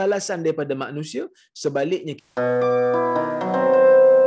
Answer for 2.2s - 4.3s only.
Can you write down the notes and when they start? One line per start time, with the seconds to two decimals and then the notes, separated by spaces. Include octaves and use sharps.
2.37 B2
2.61 D6
2.94 E4
3.15 D#3
3.41 F#3
3.54 C4
3.73 C5